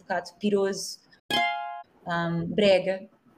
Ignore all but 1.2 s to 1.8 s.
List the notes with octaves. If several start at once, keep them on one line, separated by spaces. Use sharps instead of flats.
F5 G#5 C6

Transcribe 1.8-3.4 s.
um, brega.